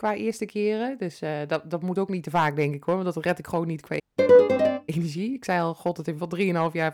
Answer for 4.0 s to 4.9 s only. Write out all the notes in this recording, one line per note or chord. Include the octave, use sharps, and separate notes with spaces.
D4 C5
B4
D4 G#4
C4 C5
D#5
D5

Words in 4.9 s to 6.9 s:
energie. Ik zei al, god, het heeft wel 3,5 jaar